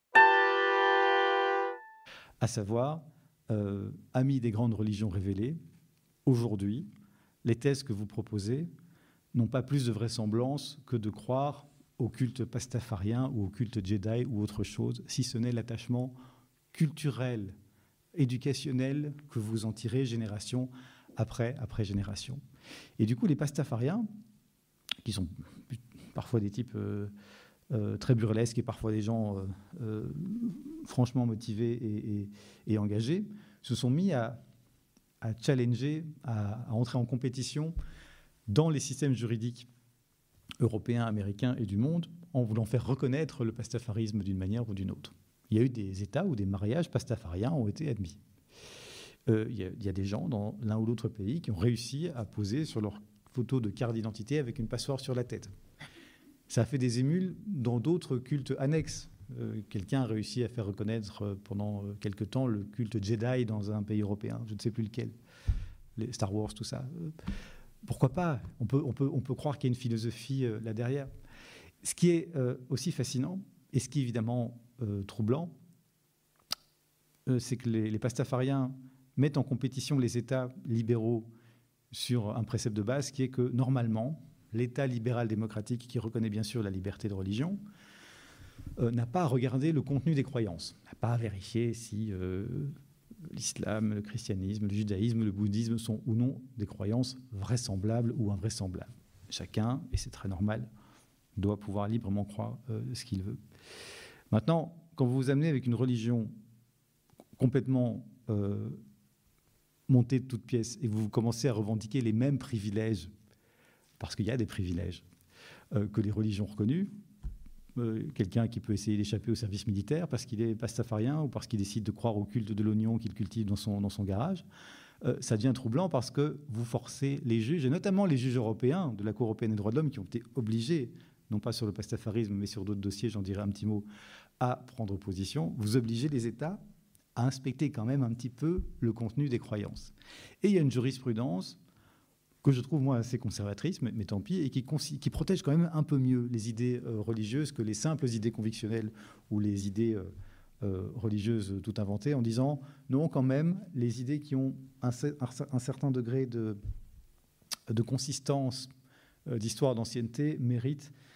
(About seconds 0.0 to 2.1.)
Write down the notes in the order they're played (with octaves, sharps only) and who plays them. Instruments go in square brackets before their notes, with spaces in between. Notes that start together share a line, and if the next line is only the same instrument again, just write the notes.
[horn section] F4 G4 B4 [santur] A5